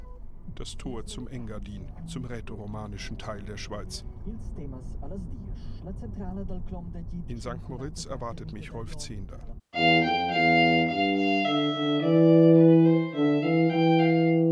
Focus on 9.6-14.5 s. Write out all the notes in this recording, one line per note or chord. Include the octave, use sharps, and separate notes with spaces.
E2 F5
F2 G5
E2 F5
G2 F5
F5
D3 E5
D3
E3 D5
B4
C5
D3 E5
E3 F5
E3 G5
F5